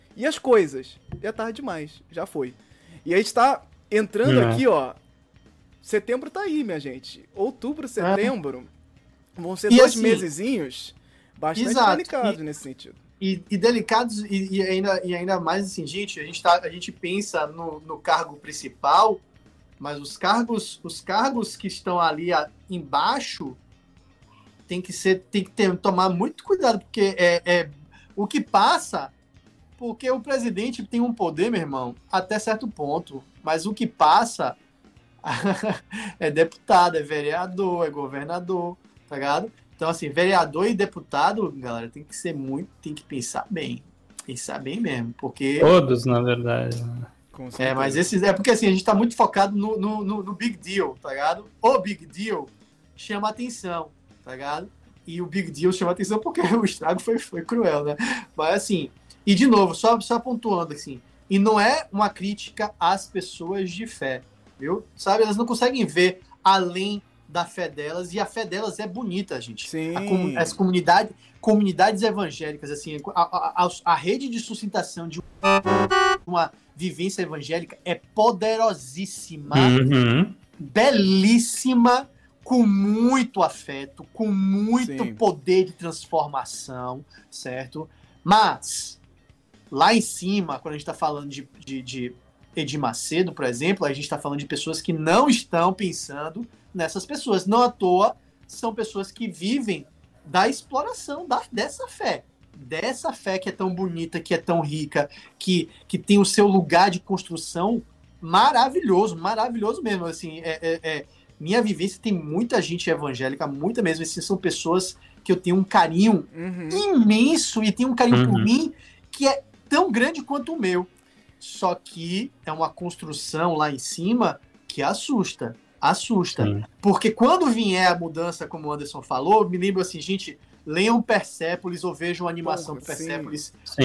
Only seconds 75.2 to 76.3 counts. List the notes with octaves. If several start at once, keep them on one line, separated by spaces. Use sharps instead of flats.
G3 D5 A5 D#6
G#2 G3 F#4
F#4 G4 F#6